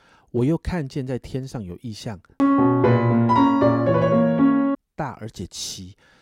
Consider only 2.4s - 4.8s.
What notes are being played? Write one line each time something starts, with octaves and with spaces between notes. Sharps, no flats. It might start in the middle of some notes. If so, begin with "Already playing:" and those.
Already playing: C#4
B2
A#2 B4
A#3
B5
C#4 A#5
A#2 D5
E3 C#5
B4
C#5
A#3
C#4